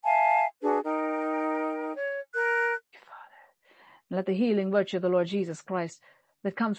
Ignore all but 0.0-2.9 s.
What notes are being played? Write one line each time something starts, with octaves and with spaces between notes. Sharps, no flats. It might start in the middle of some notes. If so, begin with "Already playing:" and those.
E5 F5 G#5 A5
D4 F#4 G#4 B4
D#4 A#4 G5
C#5
A#4 F#6